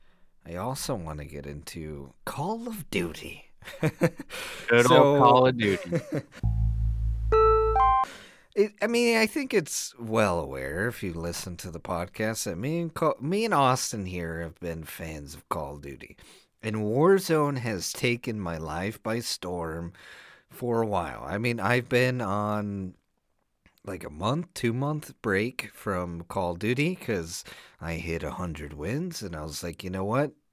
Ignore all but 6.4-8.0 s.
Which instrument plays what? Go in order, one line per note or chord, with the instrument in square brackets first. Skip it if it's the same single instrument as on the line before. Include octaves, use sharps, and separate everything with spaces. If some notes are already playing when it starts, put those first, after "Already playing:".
[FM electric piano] A1
[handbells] A4 E6
G5 C6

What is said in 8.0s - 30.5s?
It, I mean, I think it's well aware if you listen to the podcast that me and me and Austin here have been fans of Call of Duty, and Warzone has taken my life by storm for a while. I mean, I've been on like a month, two month break from Call of Duty because I hit a hundred wins, and I was like, you know what?